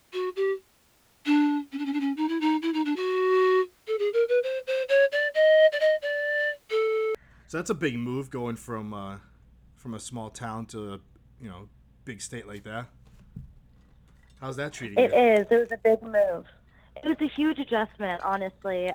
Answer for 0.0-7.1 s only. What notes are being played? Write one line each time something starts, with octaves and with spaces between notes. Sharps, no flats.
F#4
G4
D4
C#4
D4
C#4
D4
C#4
D#4
E4
D#4
E4
D#4
D4
F#4
A4
G#4
A#4
B4
C5
C5
C#5
D5
D#5
D5
D#5
D5
A4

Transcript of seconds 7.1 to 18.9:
So that's a big move going from uh, from a small town to a you know big state like that. How's that treating It you? It is. It was a big move. It was a huge adjustment, honestly.